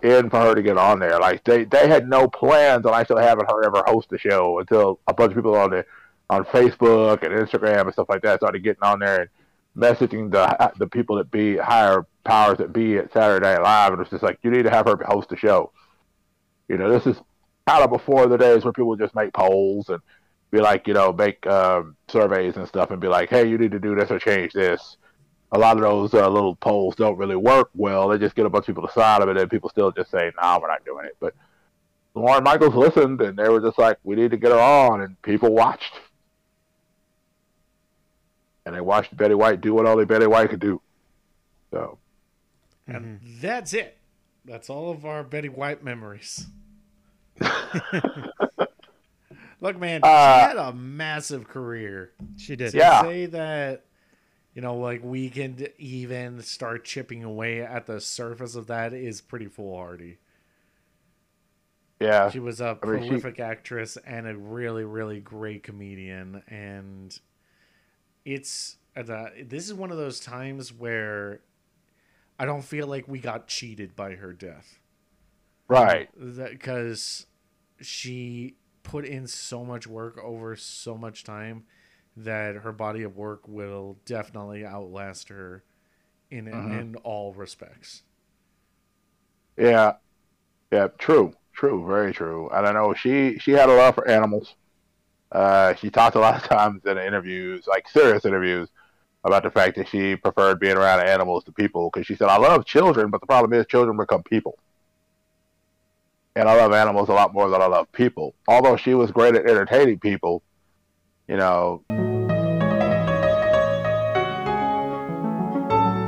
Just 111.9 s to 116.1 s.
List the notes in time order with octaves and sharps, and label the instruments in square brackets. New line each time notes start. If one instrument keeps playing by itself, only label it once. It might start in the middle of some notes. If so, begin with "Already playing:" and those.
Already playing: [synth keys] A2 A3 [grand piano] D#5
[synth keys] F#3
A2
[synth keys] E3 [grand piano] D#5
[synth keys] A2
[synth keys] G#3 [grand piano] C#5
[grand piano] D#5
[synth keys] E3
[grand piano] E4 E5
[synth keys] G#2 [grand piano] D#5
[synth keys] G#1 [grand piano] C#5
[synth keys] G#2 [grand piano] D#5
[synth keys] E3 [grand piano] D#5
[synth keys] A2 [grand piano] C#5
[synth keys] A2
[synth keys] A2 [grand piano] D#5
[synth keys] A2
[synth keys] C#3 [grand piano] F#4 F#5
[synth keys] G#3
[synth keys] C#3 [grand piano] G#4 G#5
[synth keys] C#4
C#4
C#4
E3
A3
F#3
C#4
[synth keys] A2 [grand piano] A4 A5
[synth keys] F#3